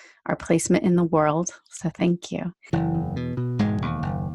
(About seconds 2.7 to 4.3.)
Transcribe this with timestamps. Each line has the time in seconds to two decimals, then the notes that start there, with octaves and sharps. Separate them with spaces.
2.73 F#1 E3
2.95 E2
3.16 B2
3.37 B2
3.59 E1 G#2 G#3
3.82 D#2
4.02 F#1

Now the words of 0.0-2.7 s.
our placement in the world. So thank you.